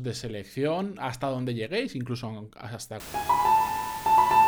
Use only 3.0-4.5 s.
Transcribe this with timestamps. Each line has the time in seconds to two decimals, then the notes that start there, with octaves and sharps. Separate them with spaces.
3.14 G#5
3.29 B5
3.45 A5
4.06 A5
4.18 B5
4.31 A5